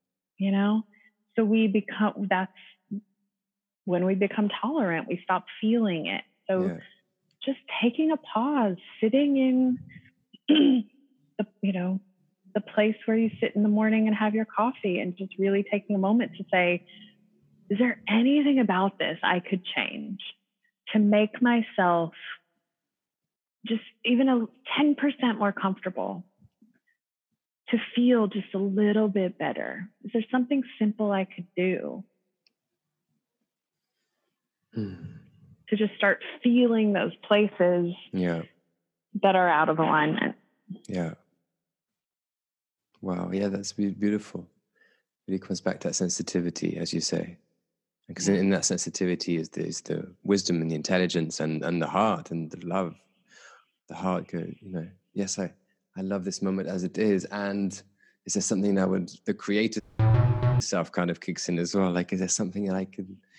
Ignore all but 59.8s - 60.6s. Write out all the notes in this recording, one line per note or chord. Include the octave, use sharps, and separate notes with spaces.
A2
B2
B2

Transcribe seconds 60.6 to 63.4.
self kind of kicks in as well? Like is there something that i can